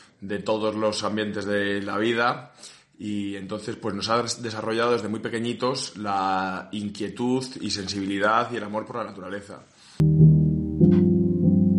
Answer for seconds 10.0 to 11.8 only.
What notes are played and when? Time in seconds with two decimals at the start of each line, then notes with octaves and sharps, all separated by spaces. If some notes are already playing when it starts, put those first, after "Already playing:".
Already playing: D#2 D#3 G3
10.18 D#2 D#3 G3
10.80 G2 F3 C4
11.42 G2 F3 C4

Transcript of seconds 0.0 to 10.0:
de todos los ambientes de la vida y entonces pues nos ha desarrollado desde muy pequeñitos la inquietud y sensibilidad y el amor por la naturaleza.